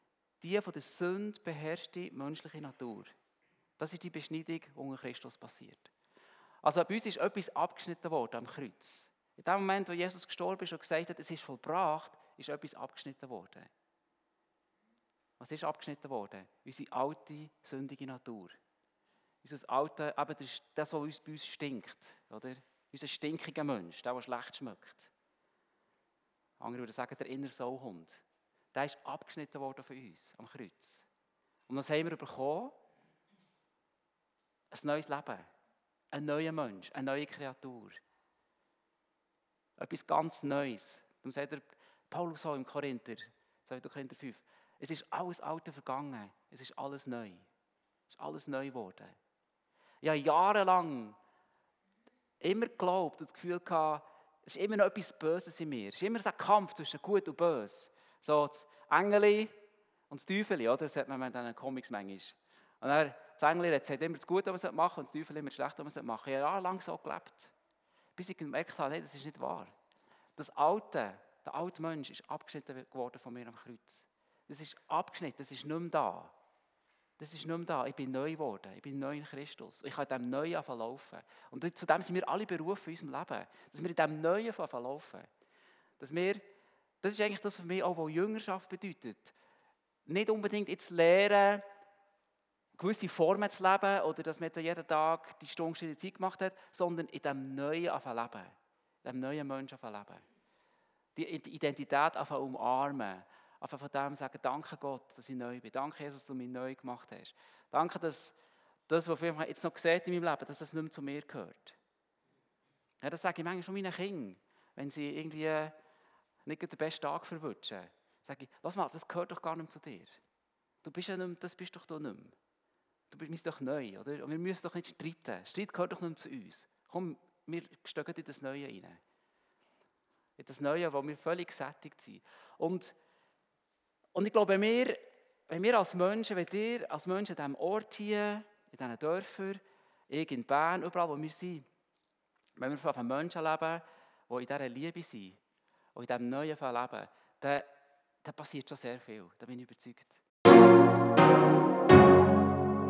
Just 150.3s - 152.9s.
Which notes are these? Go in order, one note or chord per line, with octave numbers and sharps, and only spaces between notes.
A#2 F#3 A#3 C#4 F4
D#3 F#3 C4 D#4
F#2 C#3 G#3 F#4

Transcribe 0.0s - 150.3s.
Die von der Sünde beherrschte menschliche Natur. Das ist die Beschneidung, die unter Christus passiert. Also bei uns ist etwas abgeschnitten worden am Kreuz. In dem Moment, wo Jesus gestorben ist und gesagt hat, es ist vollbracht, ist etwas abgeschnitten worden. Was ist abgeschnitten worden? Unsere alte, sündige Natur unser Alte, eben das, das, was uns, bei uns stinkt. Oder? Unser stinkiger Mensch, der, der schlecht schmeckt. Andere würden sagen, der innere Sauhund. Der ist abgeschnitten worden von uns am Kreuz. Und was haben wir bekommen? Ein neues Leben. Ein neuer Mensch, eine neue Kreatur. Etwas ganz Neues. Darum sagt er, Paulus so im Korinther, 2. Korinther 5, es ist alles Alte vergangen, es ist alles neu. Es ist alles neu geworden. Ich habe jahrelang immer geglaubt und das Gefühl gehabt, es ist immer noch etwas Böses in mir. Es ist immer der Kampf zwischen Gut und Böse. So das Engel und das Teufel, oder? das hat man in diesen Comics manchmal. Und dann, Engel hat immer das Gute, was man machen und das Teufel immer das Schlechte, was man machen Ich habe jahrelang so gelebt. Bis ich gemerkt habe, nee, das ist nicht wahr. Das Alte, der alte Mensch ist abgeschnitten geworden von mir am Kreuz. Das ist abgeschnitten, das ist nicht mehr da. Das ist nicht mehr da. Ich bin neu geworden. Ich bin neu in Christus. Ich kann in diesem Neuen laufen. Und zu dem sind wir alle berufen in unserem Leben. Dass wir in diesem Neuen laufen. Dass wir, das ist eigentlich das für mich auch, was Jüngerschaft bedeutet. Nicht unbedingt jetzt lernen, gewisse Formen zu leben oder dass man jeden Tag die Stunde Zeit gemacht hat, sondern in diesem Neuen leben. In diesem neuen Menschen leben. die Identität einfach umarmen. Einfach von dem sagen, danke Gott, dass ich neu bin. Danke, Jesus, dass du mich neu gemacht hast. Danke, dass das, was ich jetzt noch sieht in meinem Leben, dass das nicht mehr zu mir gehört. Ja, das sage ich manchmal schon meinen Kindern, wenn sie irgendwie nicht den besten Tag verwünschen. Sage ich, lass mal, das gehört doch gar nicht mehr zu dir. Du bist ja nicht mehr, das bist doch du nicht mehr. Du bist doch neu, oder? Und wir müssen doch nicht streiten. Streit gehört doch nicht zu uns. Komm, wir stecken in das Neue rein. In das Neue, wo wir völlig gesättigt sind. Und, und ich glaube, wenn wir, wenn wir als Menschen, wenn ihr als Menschen an diesem Ort hier, in diesen Dörfern, ich in Bern, überall, wo wir sind, wenn wir von Menschen leben, die in dieser Liebe sind, und in diesem neuen Fall leben, dann, dann passiert schon sehr viel. Da bin ich überzeugt.